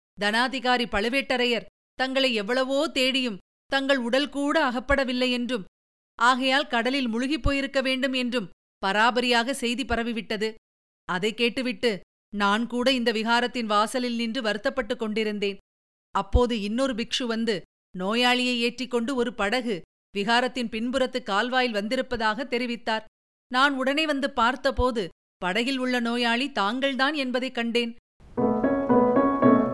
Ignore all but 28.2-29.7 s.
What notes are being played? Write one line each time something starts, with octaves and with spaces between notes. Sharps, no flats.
B2 A3 B3 B4
C#4 C#5
B2 A3 B3 B4
C#4 C#5
B2 A3 C#4 C#5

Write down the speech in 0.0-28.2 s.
தனாதிகாரி பழுவேட்டரையர் தங்களை எவ்வளவோ தேடியும் தங்கள் உடல் கூட அகப்படவில்லை என்றும் ஆகையால் கடலில் முழுகிப் போயிருக்க வேண்டும் என்றும் பராபரியாக செய்தி பரவிவிட்டது. அதை கேட்டுவிட்டு நான் கூட இந்த விகாரத்தின் வாசலில் நின்று வருத்தப்பட்டுக் கொண்டிருந்தேன். அப்போது இன்னொரு பிக்ஷு வந்து நோயாளியை ஏற்றிக்கொண்டு ஒரு படகு விகாரத்தின் பின்புறத்து கால்வாயில் வந்திருப்பதாக தெரிவித்தார். நான் உடனே வந்து பார்த்தபோது படகில் உள்ள நோயாளி தாங்கள்தான் என்பதைக் கண்டேன்.